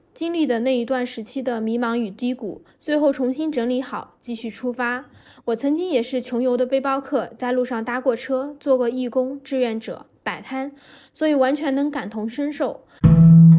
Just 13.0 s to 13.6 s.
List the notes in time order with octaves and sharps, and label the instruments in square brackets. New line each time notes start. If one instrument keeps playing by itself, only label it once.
[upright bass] E3